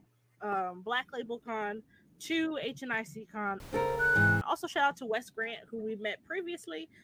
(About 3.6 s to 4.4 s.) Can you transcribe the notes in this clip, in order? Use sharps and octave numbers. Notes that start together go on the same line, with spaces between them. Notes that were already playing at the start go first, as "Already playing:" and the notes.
C#3 A4 A#4 C5
F#6
G#2 C3 E3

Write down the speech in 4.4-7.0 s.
Also, shout out to Wes Grant, who we met previously,